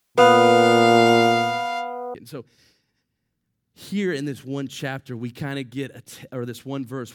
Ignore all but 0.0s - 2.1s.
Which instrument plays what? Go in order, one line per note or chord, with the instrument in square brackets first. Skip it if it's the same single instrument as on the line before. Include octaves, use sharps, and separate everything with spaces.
[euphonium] A#2 [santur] B3 [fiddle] F5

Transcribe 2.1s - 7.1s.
And so, here in this one chapter, we kind of get, a t- or this one verse,